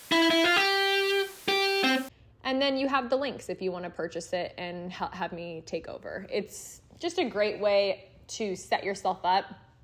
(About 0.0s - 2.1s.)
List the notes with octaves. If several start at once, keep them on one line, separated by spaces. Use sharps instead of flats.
E4
E4
F4
G4
G4
C4